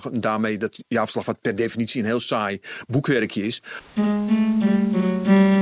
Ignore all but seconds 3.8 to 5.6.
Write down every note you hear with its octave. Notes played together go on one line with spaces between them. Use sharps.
G#3
A3
G3
F#3
G3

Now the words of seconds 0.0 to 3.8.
En daarmee dat jaarverslag, wat per definitie een heel saai boekwerkje is,